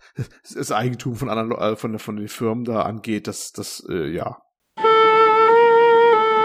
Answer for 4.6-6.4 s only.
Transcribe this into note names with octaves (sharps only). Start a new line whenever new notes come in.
A4
A#4
A4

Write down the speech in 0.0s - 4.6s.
das Eigentum von anderen äh, von, von den Firmen da angeht, dass das, äh, ja,